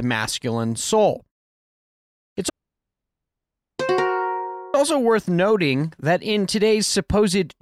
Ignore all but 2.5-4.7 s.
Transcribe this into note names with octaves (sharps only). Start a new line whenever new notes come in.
C5
F#4
A#4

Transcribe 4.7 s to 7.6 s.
also worth noting that in today's supposed